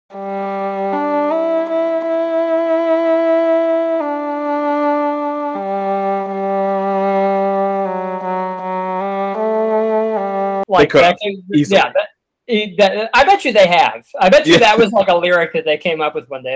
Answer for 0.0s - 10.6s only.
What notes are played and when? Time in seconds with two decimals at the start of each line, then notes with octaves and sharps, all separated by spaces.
0.16 G3
0.93 D4
1.31 E4
1.70 E4
2.08 E4
4.01 D4
5.54 G3
6.32 G3
7.86 F#3
8.24 F#3
8.62 F#3
9.01 G3
9.40 A3
10.17 G3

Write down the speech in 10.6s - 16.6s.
Like that- yeah, that, that- I bet you they have. I bet you Yeah. that was like a lyric that they came up with one day.